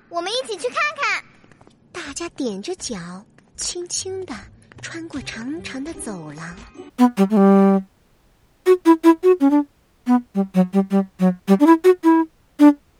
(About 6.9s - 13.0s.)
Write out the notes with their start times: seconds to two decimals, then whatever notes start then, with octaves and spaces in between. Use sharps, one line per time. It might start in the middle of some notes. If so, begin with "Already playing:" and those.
6.99 B3
7.17 G3
7.30 A3
7.37 G3
8.66 F#4
8.86 E4
9.04 E4
9.23 F#4
9.41 C#4
9.51 D4
10.07 B3
10.35 G3
10.55 F#3
10.73 G3
10.91 G3
11.20 F#3
11.48 G3
11.60 D4
11.67 E4
11.84 F#4
12.04 E4
12.60 D4